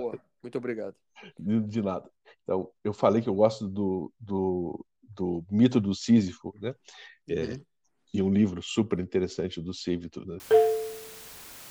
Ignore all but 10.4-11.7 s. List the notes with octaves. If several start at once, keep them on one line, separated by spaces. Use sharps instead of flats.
A4 F5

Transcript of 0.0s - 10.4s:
Boa. Muito obrigado. De, de, nada. Então, eu falei que eu gosto do, do, do mito do Sísifo, né? É, uhum. E um livro super interessante do Sísifo, né?